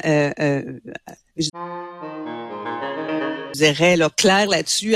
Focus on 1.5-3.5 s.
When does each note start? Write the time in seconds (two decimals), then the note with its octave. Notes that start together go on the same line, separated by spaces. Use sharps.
1.54 F3
2.02 D#3
2.25 A#2
2.49 G#2
2.65 A#2
2.81 C#3
2.97 D#3
3.08 D#3
3.21 C#3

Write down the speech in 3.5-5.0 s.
dirais, là, clair là-dessus